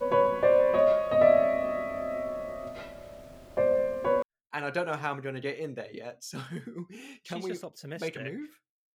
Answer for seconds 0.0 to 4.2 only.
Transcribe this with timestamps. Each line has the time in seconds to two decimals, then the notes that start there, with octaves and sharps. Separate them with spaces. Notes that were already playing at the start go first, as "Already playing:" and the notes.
Already playing: B4 C#5
0.11 B4 C#5
0.43 C5 D5
0.74 C#5 D#5
1.11 D#5
1.21 D5 E5
3.57 C5 D5
4.04 B4 C#5